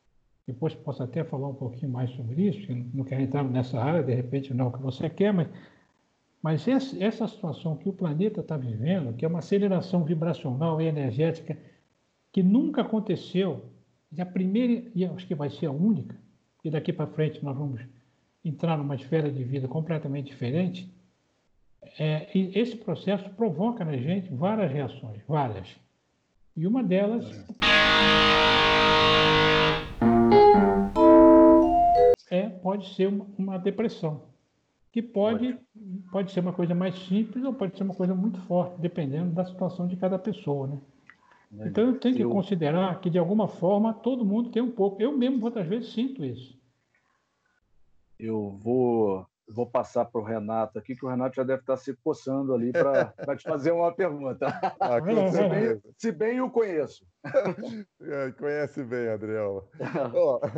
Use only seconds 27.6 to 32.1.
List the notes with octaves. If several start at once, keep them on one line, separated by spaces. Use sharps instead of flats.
D#3 G#3
A#2
G#4
G2
C4 E4 A4 D#5 A5 B5
F5
G#4 B4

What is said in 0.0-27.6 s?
depois posso até falar um pouquinho mais sobre isso, não quero entrar nessa área, de repente não é o que você quer, mas, mas essa, situação que o planeta está vivendo, que é uma aceleração vibracional e energética que nunca aconteceu, e a primeira, e acho que vai ser a única, e daqui para frente nós vamos entrar numa esfera de vida completamente diferente, é, esse processo provoca na gente várias reações, várias. E uma delas